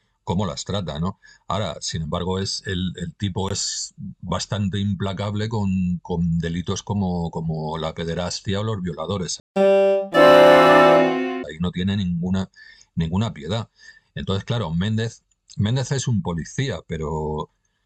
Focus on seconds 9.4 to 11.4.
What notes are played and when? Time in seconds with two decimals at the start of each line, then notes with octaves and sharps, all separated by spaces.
9.56 G3
10.14 E3 C4 D4 F4 F#4 C5 D5 E6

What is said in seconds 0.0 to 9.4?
cómo las trata, ¿no? Ahora, sin embargo, es el, el tipo es bastante implacable con, con, delitos como, como la pederastia o los violadores.